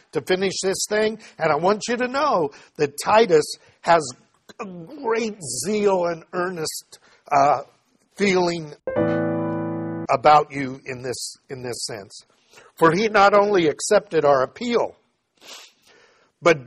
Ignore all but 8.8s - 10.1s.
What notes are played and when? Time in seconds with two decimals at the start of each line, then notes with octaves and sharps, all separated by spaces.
8.87 C5
8.96 A2 E3 B3 B4 D5